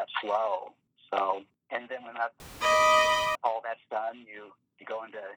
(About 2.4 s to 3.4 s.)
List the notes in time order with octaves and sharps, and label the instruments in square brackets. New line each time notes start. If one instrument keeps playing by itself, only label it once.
[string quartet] D#5 B5 D6